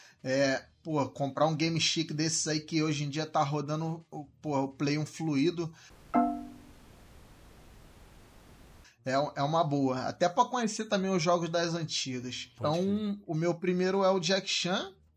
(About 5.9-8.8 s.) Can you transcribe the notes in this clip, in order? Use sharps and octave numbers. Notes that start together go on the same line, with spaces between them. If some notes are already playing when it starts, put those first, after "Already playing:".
B3 D4 F5 E6